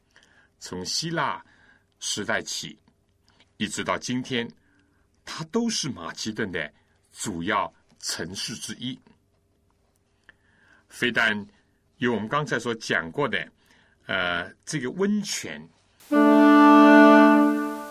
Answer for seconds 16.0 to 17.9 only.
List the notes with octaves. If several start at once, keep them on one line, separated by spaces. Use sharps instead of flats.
A3 D4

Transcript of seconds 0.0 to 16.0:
从希腊时代起，一直到今天，它都是马其顿的主要城市之一。非但有我们刚才所讲过的，呃，这个温泉，